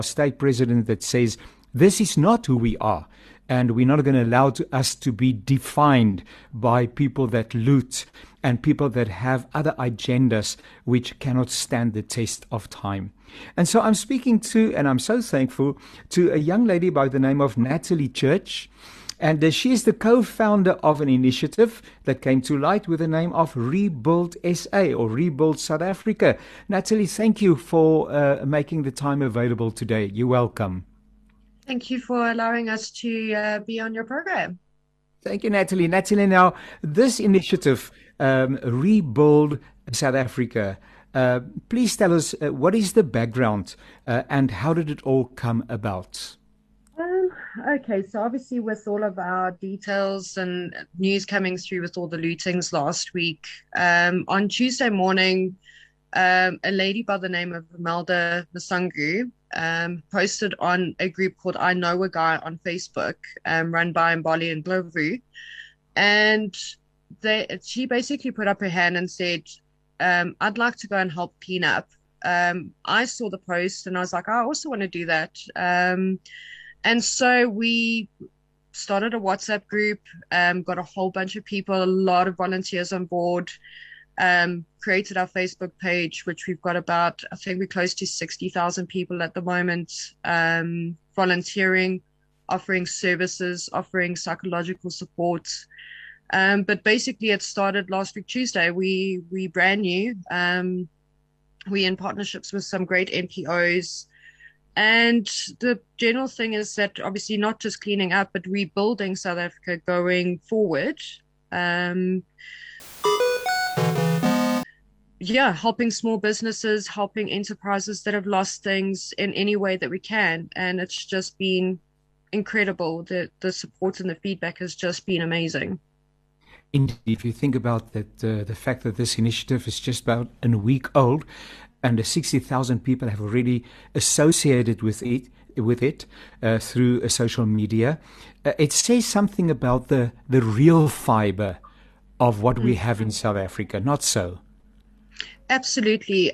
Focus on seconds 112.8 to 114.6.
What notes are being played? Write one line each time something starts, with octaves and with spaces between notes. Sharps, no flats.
G#4 B5 D6
B4
F#5 F#6
B2 D3 E3
C#3 E3
F3 G#3 B3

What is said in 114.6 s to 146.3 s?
yeah, helping small businesses, helping enterprises that have lost things in any way that we can. And it's just been incredible. The, the support and the feedback has just been amazing. Indeed, if you think about that, uh, the fact that this initiative is just about a week old and 60,000 people have already associated with it, with it uh, through uh, social media. Uh, it says something about the, the real fiber of what mm. we have in South Africa, not so? Absolutely.